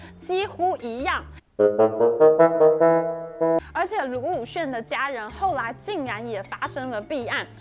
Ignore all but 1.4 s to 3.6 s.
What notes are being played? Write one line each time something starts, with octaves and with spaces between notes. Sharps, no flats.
G#2
A2
A#2
D#3
E3
D#3
E3
E3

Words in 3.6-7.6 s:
而且卢武铉的家人后来竟然也发生了弊案，